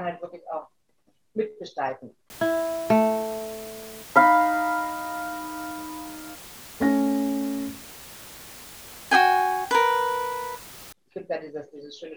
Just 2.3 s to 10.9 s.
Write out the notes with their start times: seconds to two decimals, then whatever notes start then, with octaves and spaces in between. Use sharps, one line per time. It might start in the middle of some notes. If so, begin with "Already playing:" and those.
2.41 E4
2.90 A3
4.16 D#4 F5 B5
6.80 A3 C#4 A#6
9.11 F#4 G#4 G5 G#5
9.71 A#4 B4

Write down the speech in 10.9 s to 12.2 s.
Es gibt ja dieses, dieses schöne